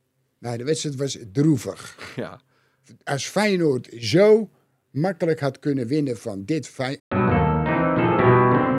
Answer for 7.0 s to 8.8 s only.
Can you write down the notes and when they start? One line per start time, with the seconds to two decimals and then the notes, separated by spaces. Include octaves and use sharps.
7.11 G2 B2 F#3
7.28 D#2 A#3 A4
7.66 E3 C4 D#4
7.96 A#2 E3 F3 G#4 A4
8.19 B2 G3 B3 D4 E4 G4
8.51 D3 C4